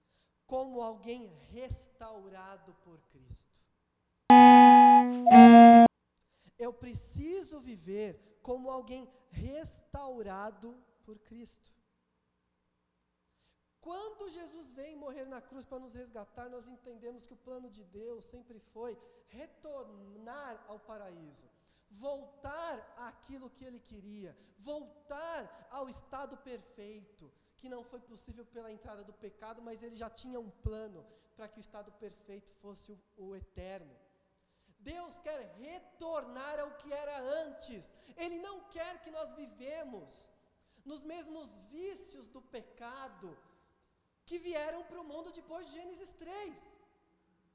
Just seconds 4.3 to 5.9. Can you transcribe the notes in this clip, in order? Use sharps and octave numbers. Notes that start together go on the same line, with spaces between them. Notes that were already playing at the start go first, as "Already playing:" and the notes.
Already playing: B3 G#5
F5
A#3 F#5
F5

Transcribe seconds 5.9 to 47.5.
Eu preciso viver como alguém restaurado por Cristo. Quando Jesus vem morrer na cruz para nos resgatar, nós entendemos que o plano de Deus sempre foi retornar ao paraíso, voltar àquilo que ele queria, voltar ao estado perfeito, que não foi possível pela entrada do pecado, mas ele já tinha um plano para que o estado perfeito fosse o, o eterno. Deus quer retornar ao que era antes, Ele não quer que nós vivemos nos mesmos vícios do pecado, que vieram para o mundo depois de Gênesis 3.